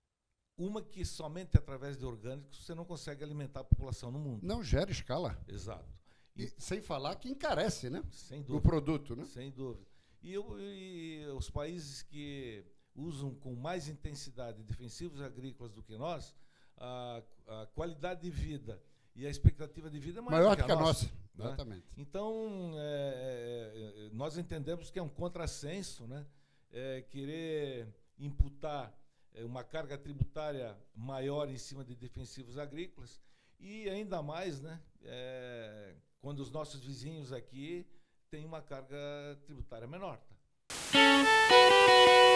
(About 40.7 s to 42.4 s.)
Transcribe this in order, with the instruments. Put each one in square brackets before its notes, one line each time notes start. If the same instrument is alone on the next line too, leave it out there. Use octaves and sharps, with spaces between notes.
[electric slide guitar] C#4 [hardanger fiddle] A4
[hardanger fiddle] A4
[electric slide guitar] F#4 [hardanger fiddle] B4
[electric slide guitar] G4
F#4
F#4